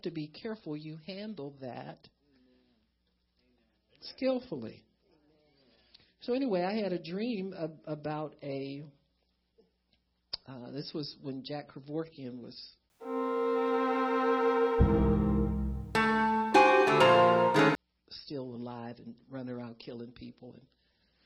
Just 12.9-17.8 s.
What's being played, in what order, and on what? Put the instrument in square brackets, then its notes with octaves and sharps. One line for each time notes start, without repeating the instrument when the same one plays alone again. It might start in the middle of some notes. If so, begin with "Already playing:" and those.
[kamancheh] C4 A#4
[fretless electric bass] C2 G#2 E3
[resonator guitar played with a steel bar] A3
F#4 G4 C5 G#5
D3 A3
A#2 F3 C5 A#5
D#3 G#3 A3 C#4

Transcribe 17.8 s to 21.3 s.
still alive and running around killing people, and